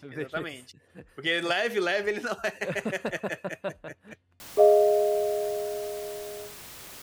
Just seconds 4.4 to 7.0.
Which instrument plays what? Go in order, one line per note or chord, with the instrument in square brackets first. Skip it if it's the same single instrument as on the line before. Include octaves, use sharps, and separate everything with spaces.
[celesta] G#4 D#5 F5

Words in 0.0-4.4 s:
Tá, exatamente. Porque leve, leve ele não é.